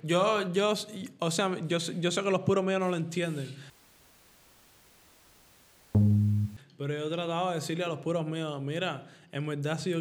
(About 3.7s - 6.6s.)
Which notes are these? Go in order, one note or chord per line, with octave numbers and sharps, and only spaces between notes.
G#2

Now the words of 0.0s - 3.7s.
yo, yo, yo, o sea, yo, yo sé que los puros míos no lo entienden,